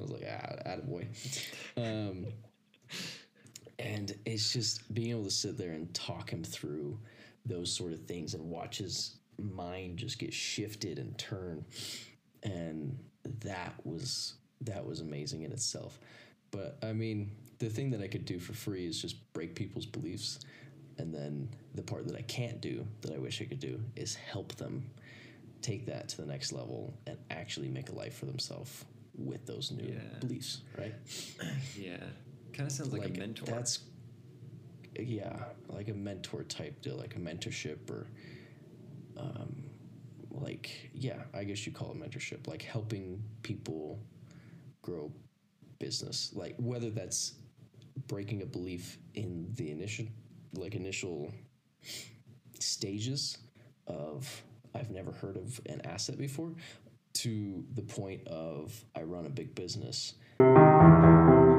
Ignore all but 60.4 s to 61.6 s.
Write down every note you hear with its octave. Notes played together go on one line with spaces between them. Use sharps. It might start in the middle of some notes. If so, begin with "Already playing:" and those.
Already playing: C3
D#3
E2
E2
C3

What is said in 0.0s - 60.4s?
was like, ah, attaboy. Um, and it's just being able to sit there and talk him through those sort of things and watch his mind just get shifted and turn. And that was that was amazing in itself. But i mean the thing that i could do for free is just break people's beliefs. And then the part that i can't do that i wish i could do is help them take that to the next level and actually make a life for themselves with those new Yeah. beliefs right? Yeah kind of sounds like, a mentor that's yeah, like a mentor type deal, like a mentorship or um like yeah, I guess you call it mentorship, like helping people grow business. Like whether that's breaking a belief in the initial like initial stages of I've never heard of an asset before to the point of I run a big business